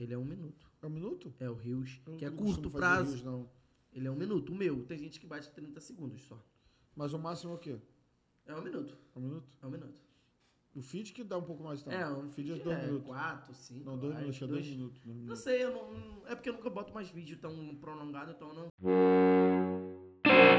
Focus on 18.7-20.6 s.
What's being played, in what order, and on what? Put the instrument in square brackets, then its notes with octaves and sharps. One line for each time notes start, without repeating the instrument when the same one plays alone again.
[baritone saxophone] F#2
[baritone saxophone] F#2 [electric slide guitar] D4 C5